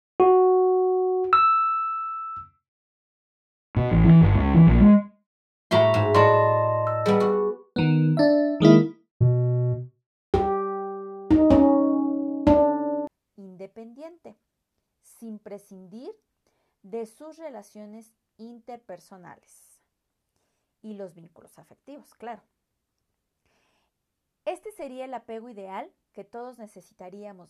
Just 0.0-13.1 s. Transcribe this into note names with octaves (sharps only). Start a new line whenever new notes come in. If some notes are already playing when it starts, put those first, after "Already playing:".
F#4
E6
B2
A1
E3
G1
C#2
E3
A#1
G#3
A2 A3 F#4 E5 A#5 C6
G#2
A2 D5 D#5 F#5 A5 A#5 C6
E6
G3 B3 G#4
F#4
D#3 B3
D4 E5
D#3 G#3 A#3 E4
B2
G4
D#4
C#4
D4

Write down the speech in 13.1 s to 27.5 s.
independiente, sin prescindir de sus relaciones interpersonales y los vínculos afectivos, claro. Este sería el apego ideal que todos necesitaríamos